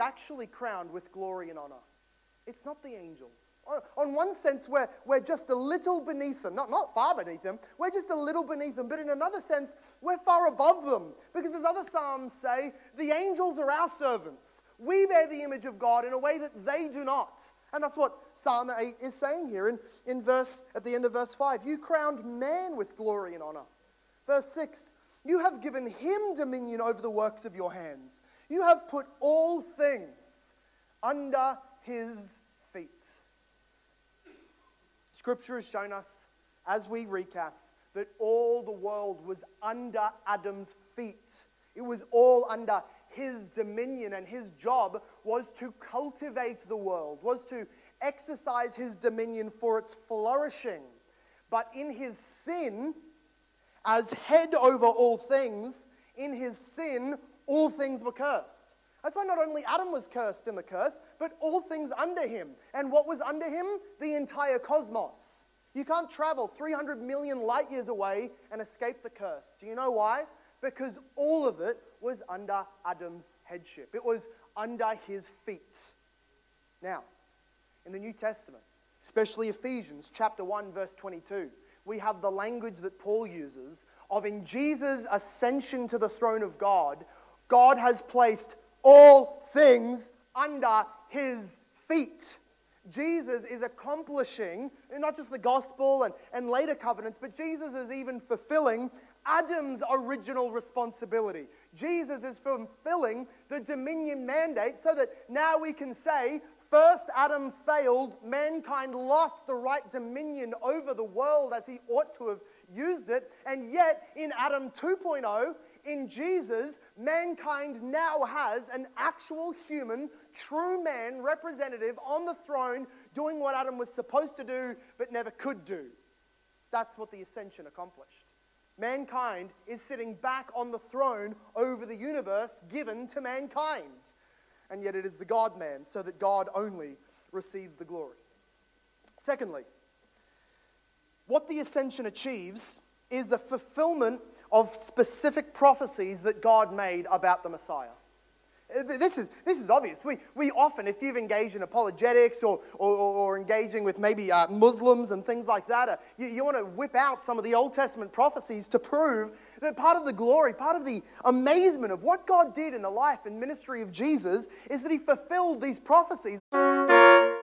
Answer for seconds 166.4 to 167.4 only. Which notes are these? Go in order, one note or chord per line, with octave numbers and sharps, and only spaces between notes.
C#4 F#4 C#5
A#3 F4 A#4 C#5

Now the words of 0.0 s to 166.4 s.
actually crowned with glory and honor? It's not the angels. On one sense, we're, we're just a little beneath them. Not, not far beneath them. We're just a little beneath them. But in another sense, we're far above them. Because as other Psalms say, the angels are our servants. We bear the image of God in a way that they do not. And that's what Psalm 8 is saying here in, in verse, at the end of verse 5. You crowned man with glory and honor. Verse 6 You have given him dominion over the works of your hands. You have put all things under his Scripture has shown us, as we recapped, that all the world was under Adam's feet. It was all under his dominion, and his job was to cultivate the world, was to exercise his dominion for its flourishing. But in his sin, as head over all things, in his sin, all things were cursed. That's why not only Adam was cursed in the curse, but all things under him. And what was under him? The entire cosmos. You can't travel 300 million light years away and escape the curse. Do you know why? Because all of it was under Adam's headship, it was under his feet. Now, in the New Testament, especially Ephesians chapter 1 verse 22, we have the language that Paul uses of in Jesus' ascension to the throne of God, God has placed all things under his feet. Jesus is accomplishing not just the gospel and, and later covenants, but Jesus is even fulfilling Adam's original responsibility. Jesus is fulfilling the dominion mandate so that now we can say, first Adam failed, mankind lost the right dominion over the world as he ought to have used it, and yet in Adam 2.0, in Jesus, mankind now has an actual human, true man representative on the throne doing what Adam was supposed to do but never could do. That's what the ascension accomplished. Mankind is sitting back on the throne over the universe given to mankind. And yet it is the God man, so that God only receives the glory. Secondly, what the ascension achieves is a fulfillment of specific prophecies that God made about the Messiah. Uh, this is, this is obvious. We, we often, if you've engaged in apologetics or, or, or engaging with maybe uh, Muslims and things like that, uh, you, you want to whip out some of the Old Testament prophecies to prove that part of the glory, part of the amazement of what God did in the life and ministry of Jesus is that he fulfilled these prophecies